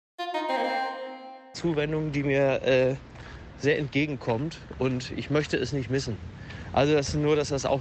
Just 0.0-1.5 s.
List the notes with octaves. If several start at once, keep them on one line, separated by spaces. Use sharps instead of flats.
F4
D#4
C4
A#3
C4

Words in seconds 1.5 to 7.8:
Zuwendung, die mir äh, sehr entgegenkommt und ich möchte es nicht missen. Also das ist nur, dass das auch